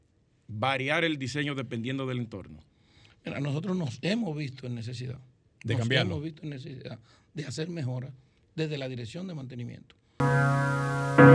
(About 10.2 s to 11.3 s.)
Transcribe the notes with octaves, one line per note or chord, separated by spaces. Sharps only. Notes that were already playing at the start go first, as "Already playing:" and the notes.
Already playing: C#3 B3
C#3 B3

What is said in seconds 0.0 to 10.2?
variar el diseño dependiendo del entorno? Mira, nosotros nos hemos visto en necesidad. De nos cambiarlo. hemos visto en necesidad de hacer mejoras desde la dirección de mantenimiento.